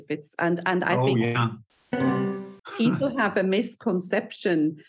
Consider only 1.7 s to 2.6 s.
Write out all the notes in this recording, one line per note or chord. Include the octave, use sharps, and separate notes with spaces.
B3
C3
G3